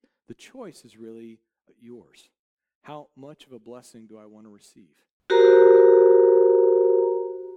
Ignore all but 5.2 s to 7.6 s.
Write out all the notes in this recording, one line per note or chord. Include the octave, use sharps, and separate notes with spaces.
F#4 G4 A#4 C5 A#5